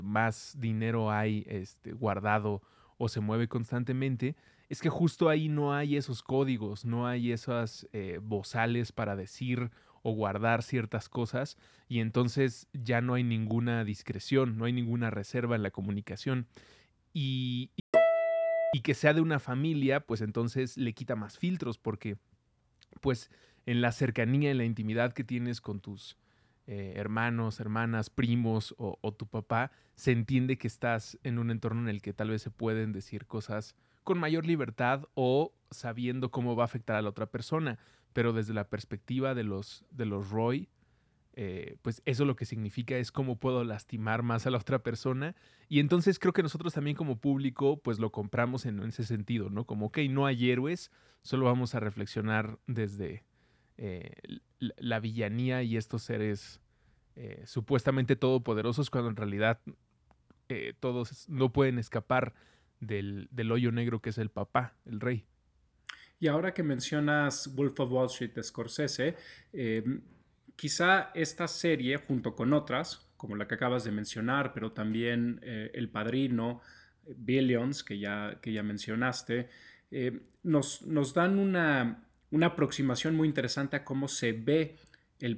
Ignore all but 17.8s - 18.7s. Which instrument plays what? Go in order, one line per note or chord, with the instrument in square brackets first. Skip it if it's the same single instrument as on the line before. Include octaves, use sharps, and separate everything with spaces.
[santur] E5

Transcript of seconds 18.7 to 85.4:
que sea de una familia, pues entonces le quita más filtros porque pues en la cercanía, en la intimidad que tienes con tus eh, hermanos, hermanas, primos o, o, tu papá, se entiende que estás en un entorno en el que tal vez se pueden decir cosas con mayor libertad o sabiendo cómo va a afectar a la otra persona. Pero desde la perspectiva de los, de los Roy, eh, pues eso lo que significa es cómo puedo lastimar más a la otra persona. Y entonces creo que nosotros también como público, pues lo compramos en, ese sentido, ¿no? Como, ok, no hay héroes, solo vamos a reflexionar desde eh, la villanía y estos seres eh, supuestamente todopoderosos, cuando en realidad todos no pueden escapar del, hoyo negro que es el papá, el rey. Y ahora que mencionas Wolf of Wall Street Scorsese, eh, quizá esta serie, junto con otras, como la que acabas de mencionar, pero también eh, El Padrino, Billions, que ya, que ya mencionaste, eh, nos, nos, dan una, una aproximación muy interesante a cómo se ve el